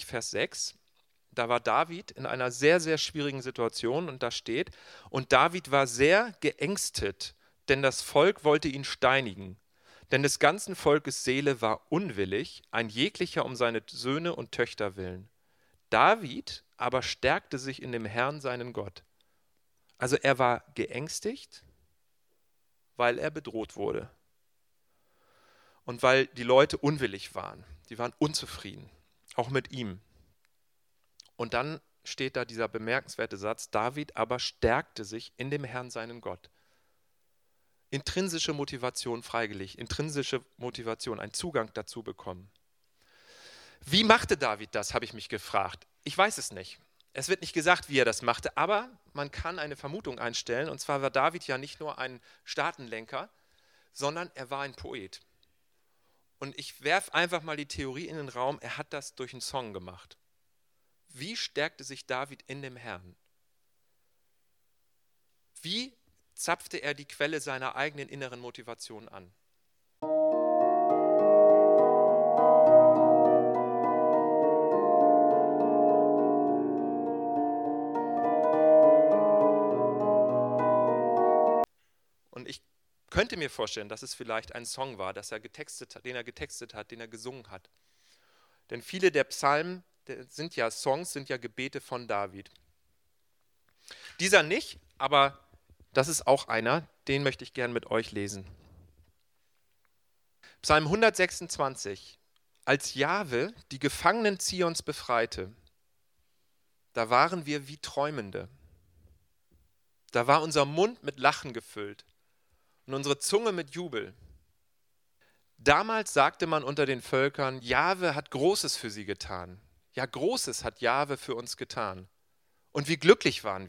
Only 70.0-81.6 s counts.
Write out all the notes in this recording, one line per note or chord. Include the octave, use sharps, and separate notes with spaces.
D#3 D#4
A#3 F4
D#3 F#4
D#3 G#4
G#3 F#4
D#3
D#3 B3
A#3
D#3 B3
B2 D#4
A#3 D#4
B2 D5
A#3 B4
D#3 B4
D#3 A#4
D3 F#4
G#3 F4
D3 D4
D3 B3
G#3 A#3
D3 B3
A#3 F#4
A#2
A#2
A#3
D3
D3
A#3 A#4
D5
D#3 B4
B4
D#3 D5
D3 B4
G#3 D5
D3 B4
B2
G#3
B2
D#3 B4
A#3 A#4
D#3 F#4
A#3 F#4